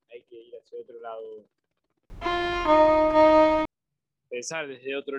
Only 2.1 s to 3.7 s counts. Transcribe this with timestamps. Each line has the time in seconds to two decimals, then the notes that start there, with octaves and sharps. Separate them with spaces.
2.23 F4
2.67 D#4
3.13 D#4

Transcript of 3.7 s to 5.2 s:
Pensar desde otro